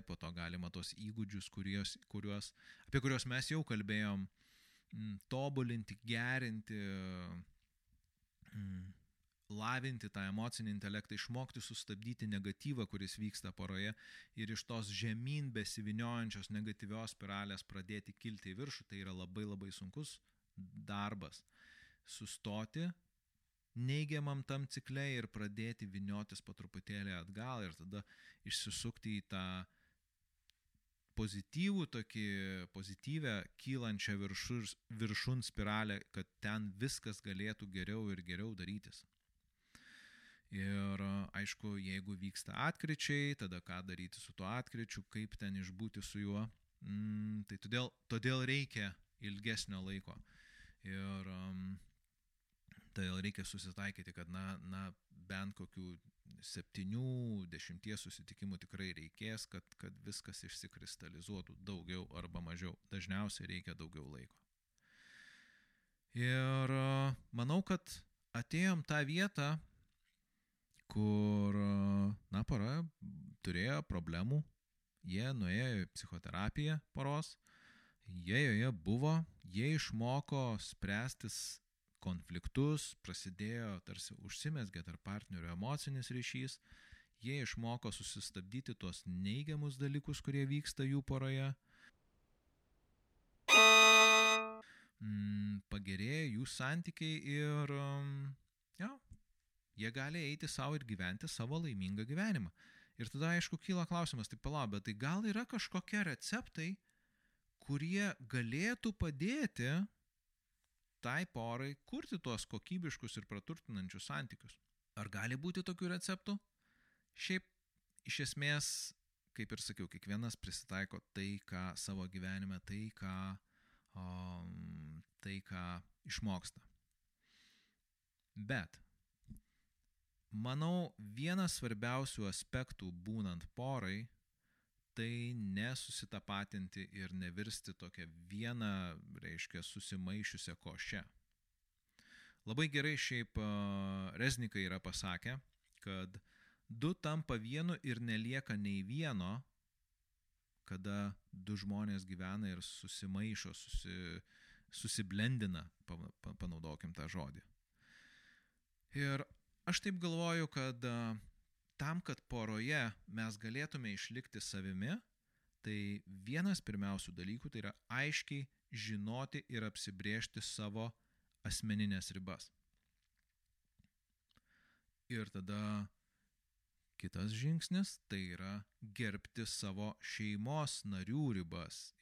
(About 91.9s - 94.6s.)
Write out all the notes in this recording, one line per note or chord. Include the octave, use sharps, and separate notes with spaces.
A3 D#6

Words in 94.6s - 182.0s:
mm, pagerėjo jų santykiai ir, ja, jie gali eiti savo ir gyventi savo laimingą gyvenimą. Ir tada, aišku, kyla klausimas, tai pala, bet tai gal yra kažkokie receptai, kurie galėtų padėti tai porai kurti tuos kokybiškus ir praturtinančius santykius. Ar gali būti tokių receptų? Šiaip, iš esmės, kaip ir sakiau, kiekvienas prisitaiko tai, ką savo gyvenime, tai, ką, um, tai, ką išmoksta. Bet Manau, vienas svarbiausių aspektų būnant porai, tai nesusitapatinti ir nevirsti tokią vieną, reiškia, susimaišiusią košę. Labai gerai šiaip Reznikai yra pasakę, kad du tampa vienu ir nelieka nei vieno, kada du žmonės gyvena ir susimaišo, susi, susiblendina, panaudokim tą žodį. Ir Aš taip galvoju, kad tam, kad poroje mes galėtume išlikti savimi, tai vienas pirmiausių dalykų tai yra aiškiai žinoti ir apsibriežti savo asmeninės ribas. Ir tada kitas žingsnis tai yra gerbti savo šeimos narių ribas.